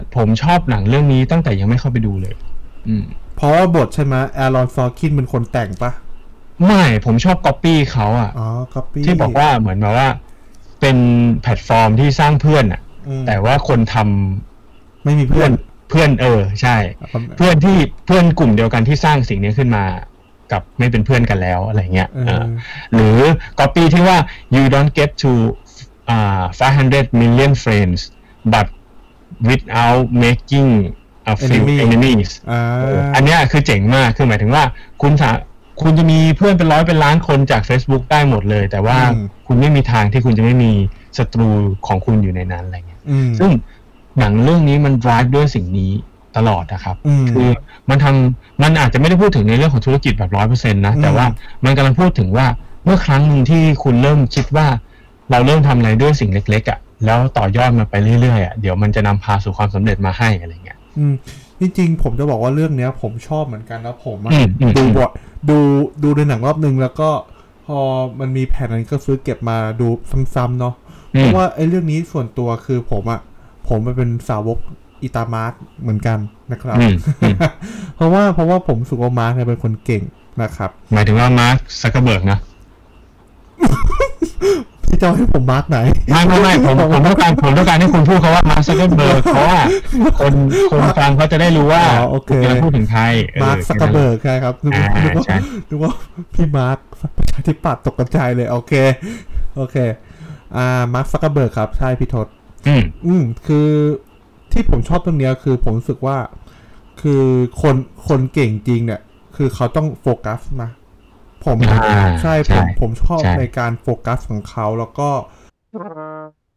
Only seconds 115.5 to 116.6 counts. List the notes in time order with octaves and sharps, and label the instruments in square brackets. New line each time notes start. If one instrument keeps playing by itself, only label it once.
[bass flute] A3
F3
G#3
E3
D#3